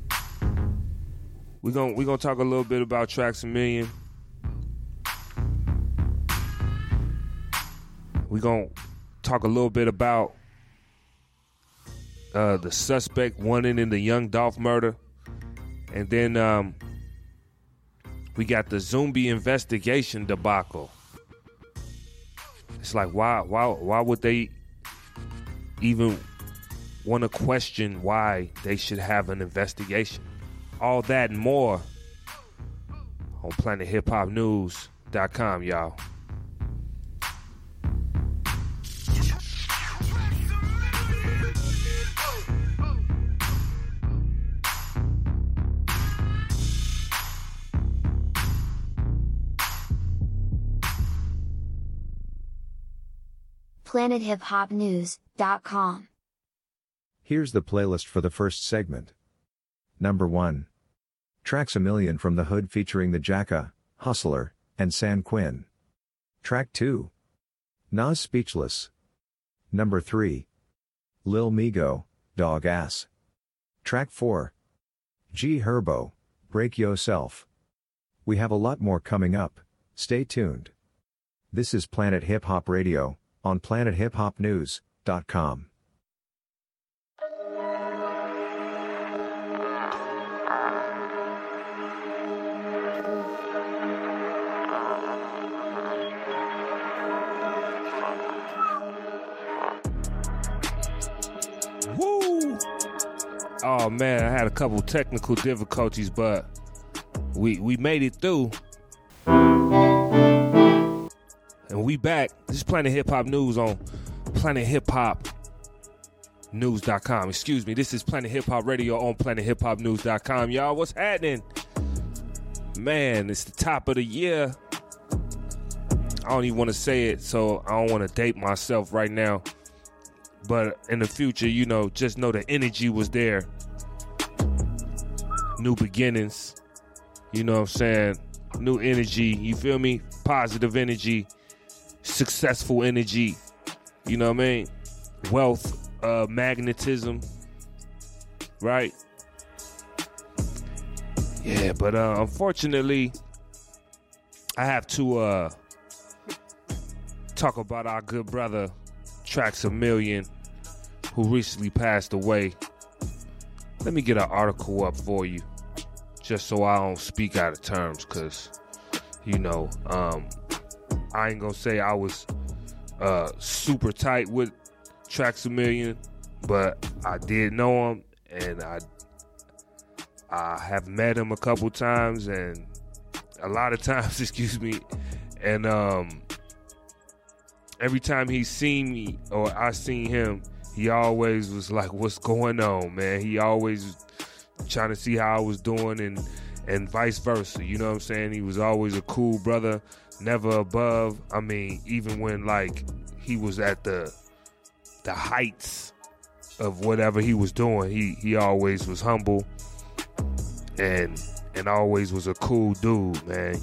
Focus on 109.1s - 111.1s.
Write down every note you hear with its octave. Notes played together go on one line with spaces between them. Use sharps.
E2 C3 E3
C3 G3 E4
C3 A3 D4 A4
E3 A3 E4 G4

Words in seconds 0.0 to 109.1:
We're going we're gonna talk a little bit about Traxamillion. We're gonna talk a little bit about uh, the suspect wanted in the Young Dolph murder. And then um, we got the Zumbi investigation debacle. It's like why why why would they even want to question why they should have an investigation? All that and more on planethiphopnews.com, y'all. planethiphopnews.com. Here's the playlist for the first segment. Number 1. Traxamillion from the Hood featuring the Jacka, Hustler, and San Quinn. Track 2. Nas Speechless. Number 3. Lil Migo, Dog Ass. Track 4. G Herbo, Break Yourself. We have a lot more coming up, stay tuned. This is Planet Hip Hop Radio, on planethiphopnews.com. Oh man, I had a couple technical difficulties, but we we made it through.